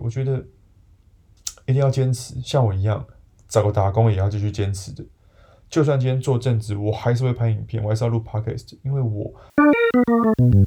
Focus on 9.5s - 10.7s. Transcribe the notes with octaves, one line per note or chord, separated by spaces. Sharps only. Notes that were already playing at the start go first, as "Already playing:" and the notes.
D4
A#4
B3
A#3
A3
B2
G2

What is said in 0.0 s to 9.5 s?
我觉得一定要坚持，像我一样找个打工也要继续坚持的。就算今天做正职，我还是会拍影片，我还是要录 podcast，因为我